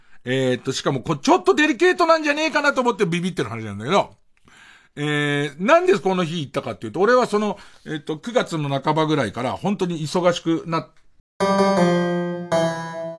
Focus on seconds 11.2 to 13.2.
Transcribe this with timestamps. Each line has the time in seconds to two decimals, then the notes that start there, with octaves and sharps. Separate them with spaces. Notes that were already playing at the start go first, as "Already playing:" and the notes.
11.41 G3
11.59 G3
11.77 F3
12.52 E3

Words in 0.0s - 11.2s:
えー、っと、しかもこ、ちょっとデリケートなんじゃねえかなと思ってビビってる話なんだけど、えー、なんでこの日行ったかっていうと、俺はその、え、っと、9月の半ばぐらいから本当に忙しくなっ